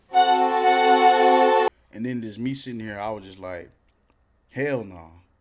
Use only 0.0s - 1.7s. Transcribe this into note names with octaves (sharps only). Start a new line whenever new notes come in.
C4 F#4 A4 F#5
F#5